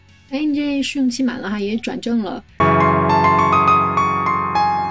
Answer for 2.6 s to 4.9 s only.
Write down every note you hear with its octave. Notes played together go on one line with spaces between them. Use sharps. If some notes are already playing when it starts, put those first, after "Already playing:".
Already playing: F#2 C#3 E3 C#6
C6
A5
C6
C#6
D#6
D#6
C#6
C6
G#5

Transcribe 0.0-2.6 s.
哎，你这试用期满了哈，也转正了，